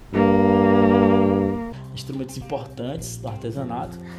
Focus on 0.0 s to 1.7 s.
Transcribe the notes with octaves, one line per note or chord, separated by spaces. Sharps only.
G2 A#3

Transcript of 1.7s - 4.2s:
instrumentos importantes do artesanato